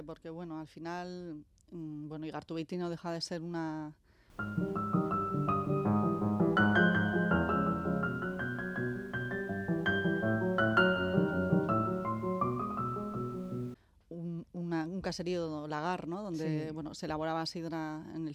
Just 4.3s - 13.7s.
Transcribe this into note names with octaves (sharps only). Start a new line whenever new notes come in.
G#2 F6
D#3 G3
G#2 E6
D#3 G3 D#6
G2 E6
D3 G3
G2 D#6
D3 G3
G#2
E3 G3
G#2
E3 G3
G#2 F#6
F3 G#3 G6
G#2 G6
F3 G#3
E2 F6
C#3 F3 G#3 E6
E2 E6
C#3 F3 G#3
B2 F6
F#3 F#6
B2 G6
F#3 G#6
B2 G#6
G3
B2 G6
G3 A6
G2
E3 G3
G2 G6
E3 G3
A2
F#3
A2 F#6
F#3 F6
F#2
D#3 G3
F#2
D#3 G3
A2 E6
F#3
A2 C6
F#3
B2 D6
G#3 D#6
D#6
B2 E6
G#3
B2 E6
F#3
B2